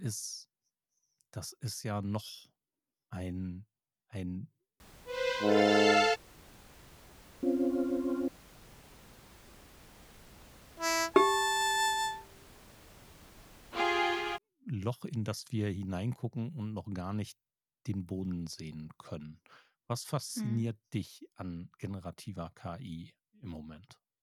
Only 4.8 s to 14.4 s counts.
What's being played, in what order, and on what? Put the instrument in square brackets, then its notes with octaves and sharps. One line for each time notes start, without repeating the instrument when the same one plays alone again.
[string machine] B4 C5
[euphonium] G#2 [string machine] A4 F5 A5
[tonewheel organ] C4 C#4 F4
[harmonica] E4
[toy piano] G4 [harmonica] A5
[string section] F4 G4 G#4